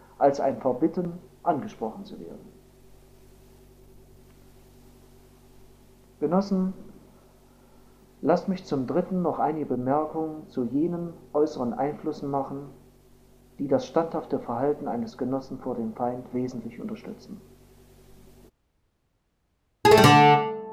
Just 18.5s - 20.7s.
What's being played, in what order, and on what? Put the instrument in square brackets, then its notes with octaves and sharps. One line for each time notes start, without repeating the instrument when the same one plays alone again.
[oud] G#4
A3
G3
D3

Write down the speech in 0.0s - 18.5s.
als ein Verbitten angesprochen zu werden. Genossen, Lasst mich zum Dritten noch einige Bemerkungen zu jenen äußeren Einflüssen machen, die das standhafte Verhalten eines Genossen vor dem Feind wesentlich unterstützen.